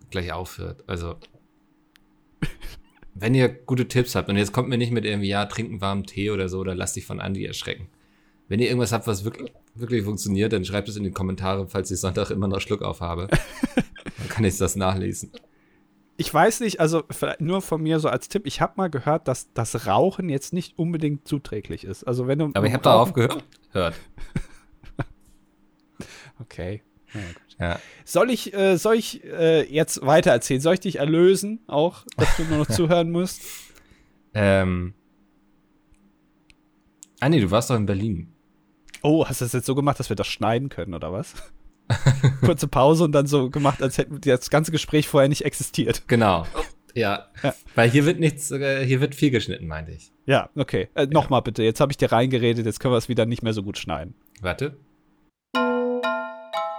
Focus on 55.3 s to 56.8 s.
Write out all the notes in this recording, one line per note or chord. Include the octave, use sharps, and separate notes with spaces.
B3 E5 A5 C6 F6
E5 A5 C6 F6
E5 G#5 C6 E6